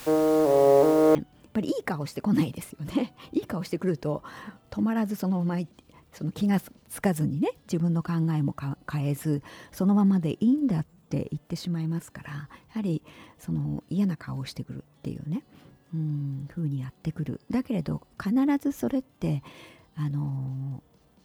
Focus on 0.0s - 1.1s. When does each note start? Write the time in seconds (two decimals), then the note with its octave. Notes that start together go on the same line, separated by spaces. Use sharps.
0.07 D#3
0.46 C#3
0.83 D#3